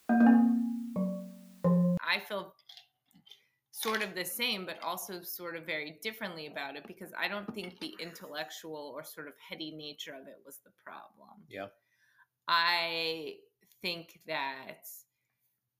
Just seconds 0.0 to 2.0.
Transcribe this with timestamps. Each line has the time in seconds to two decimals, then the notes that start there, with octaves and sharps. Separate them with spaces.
0.09 A#3
0.20 A#3
0.27 C4
0.96 F#3
1.64 F3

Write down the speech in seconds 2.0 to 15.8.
I feel sort of the same, but also sort of very differently about it because I don't think the intellectual or sort of heady nature of it was the problem. Yeah. I think that